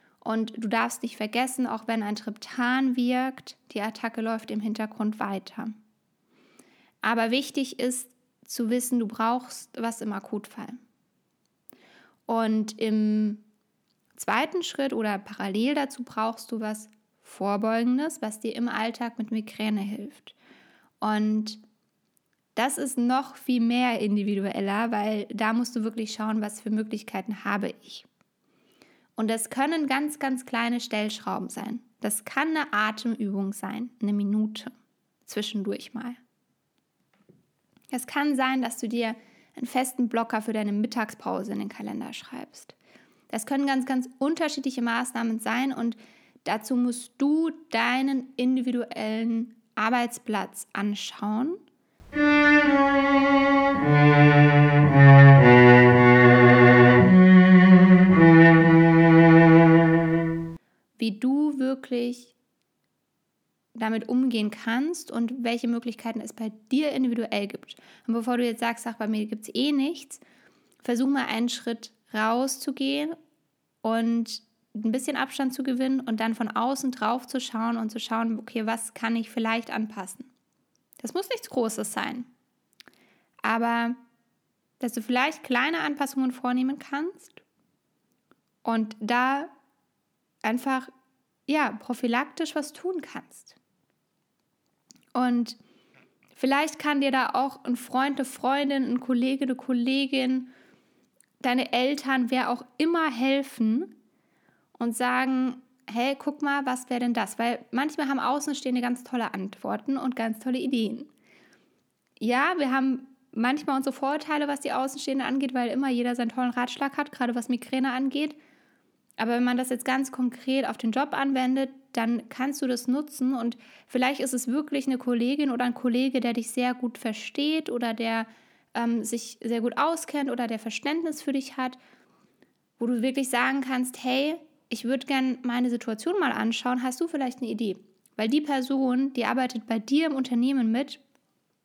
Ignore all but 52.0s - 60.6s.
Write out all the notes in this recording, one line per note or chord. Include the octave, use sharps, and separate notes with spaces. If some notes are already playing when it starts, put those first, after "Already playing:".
D4
C#4
D3
C#3
B2
B2
F#3
E3
E3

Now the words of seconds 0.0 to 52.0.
und du darfst nicht vergessen, auch wenn ein Triptan wirkt, die Attacke läuft im Hintergrund weiter. Aber wichtig ist zu wissen, du brauchst was im Akutfall. Und im zweiten Schritt oder parallel dazu brauchst du was Vorbeugendes, was dir im Alltag mit Migräne hilft. Und das ist noch viel mehr individueller, weil da musst du wirklich schauen, was für Möglichkeiten habe ich. Und das können ganz, ganz kleine Stellschrauben sein. Das kann eine Atemübung sein, eine Minute zwischendurch mal. Es kann sein, dass du dir einen festen Blocker für deine Mittagspause in den Kalender schreibst. Das können ganz, ganz unterschiedliche Maßnahmen sein und dazu musst du deinen individuellen Arbeitsplatz anschauen,